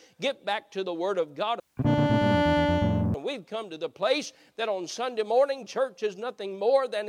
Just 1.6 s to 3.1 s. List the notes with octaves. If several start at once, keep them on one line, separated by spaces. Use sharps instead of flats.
C3
A#2 D3 D4
A#2 D3
A2 C3
G2 A#2
F2
E2
E2
F2
F2 A2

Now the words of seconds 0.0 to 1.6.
get back to the Word of God.